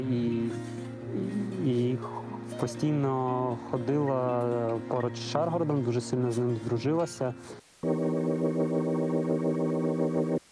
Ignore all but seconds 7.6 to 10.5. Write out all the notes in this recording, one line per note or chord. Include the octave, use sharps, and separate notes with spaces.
E3 B3 D#4 G4 A#4 C#5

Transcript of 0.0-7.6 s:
і і постійно ходила поруч з Шаргородом, дуже сильно з ним здружилася,